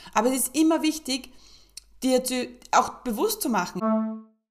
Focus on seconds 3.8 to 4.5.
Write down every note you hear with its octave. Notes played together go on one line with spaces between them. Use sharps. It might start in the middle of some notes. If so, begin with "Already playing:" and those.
Already playing: A3